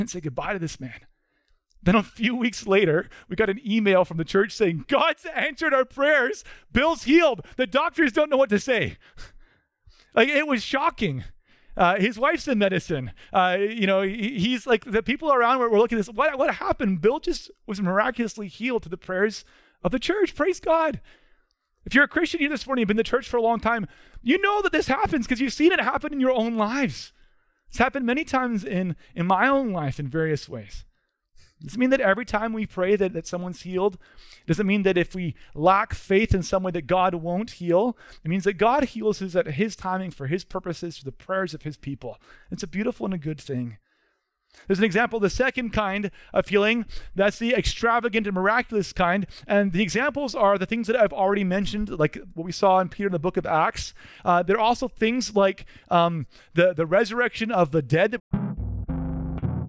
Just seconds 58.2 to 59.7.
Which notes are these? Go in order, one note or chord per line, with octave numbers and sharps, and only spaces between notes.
C3 E3 G3 G#3
A#1 G2
F#1 C#2 E3 C4
F2 B2 D3 F#3